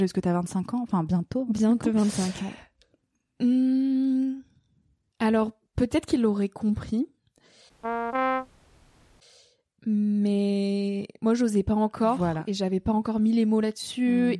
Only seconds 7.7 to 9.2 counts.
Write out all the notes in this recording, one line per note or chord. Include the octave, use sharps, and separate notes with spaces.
A#3
C4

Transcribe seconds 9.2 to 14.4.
mais moi j'osais pas encore voilà. et j'avais pas encore mis les mots là-dessus mmh.